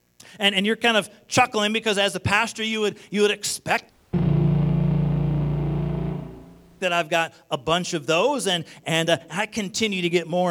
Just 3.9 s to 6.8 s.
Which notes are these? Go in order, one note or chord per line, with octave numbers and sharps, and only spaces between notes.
A#1 D3 F3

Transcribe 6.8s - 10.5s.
that i've got a bunch of those and, and uh, i continue to get more